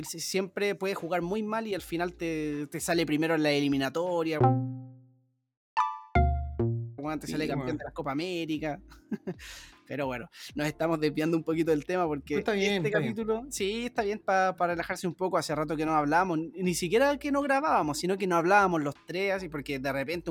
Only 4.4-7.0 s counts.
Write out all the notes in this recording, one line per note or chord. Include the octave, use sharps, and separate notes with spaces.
B2 C4
A5 B5 D6
D2 B2 F5
A#2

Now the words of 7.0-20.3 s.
weón, te Sí, sale campeón de la Copa América. pero bueno, nos estamos desviando un poquito del tema porque Está bien, este está bien. capítulo, sí, está bien para relajarse un poco. Hace rato que no hablábamos, ni siquiera que no grabábamos, sino que no hablábamos los tres, así porque de repente